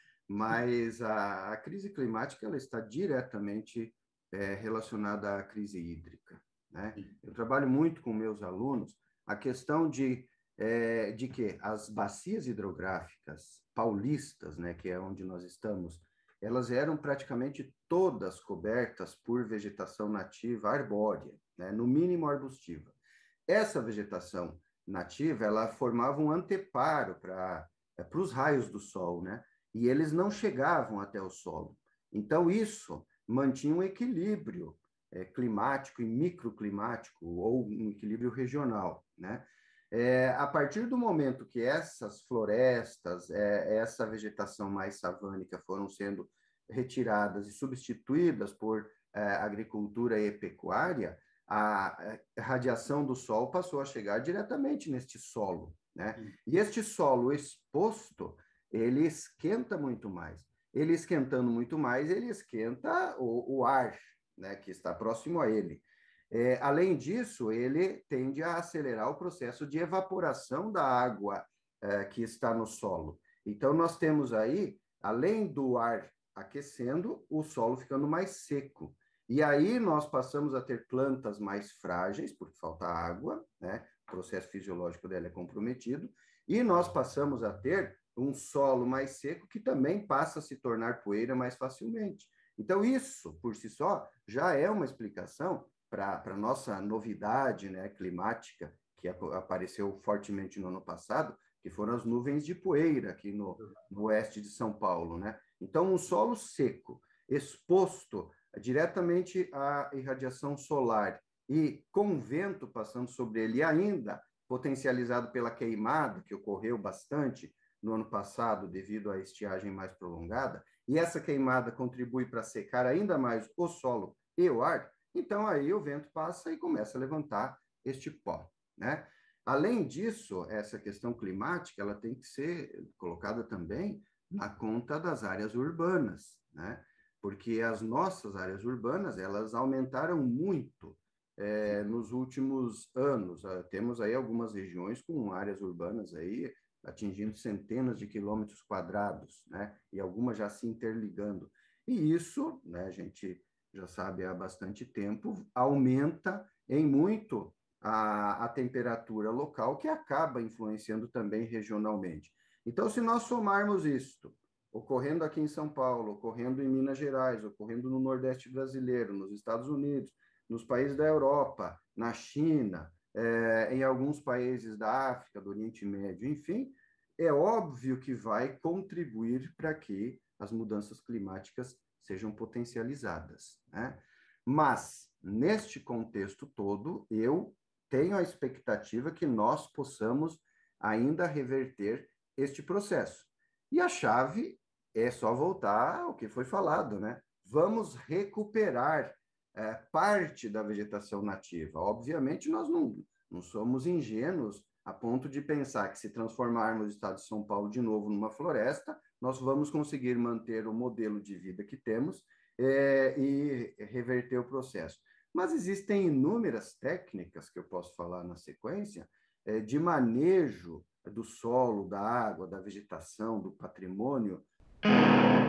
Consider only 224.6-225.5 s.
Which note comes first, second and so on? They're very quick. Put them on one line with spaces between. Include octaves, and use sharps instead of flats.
G#3 B2 D3 D#3